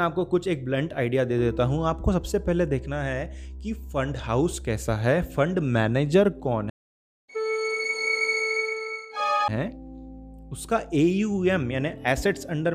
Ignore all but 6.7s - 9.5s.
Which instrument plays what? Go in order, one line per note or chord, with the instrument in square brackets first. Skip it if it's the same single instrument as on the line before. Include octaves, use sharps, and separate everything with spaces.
[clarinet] A4 [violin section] C#7
[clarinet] A4
[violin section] D5 G#5 [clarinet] D#6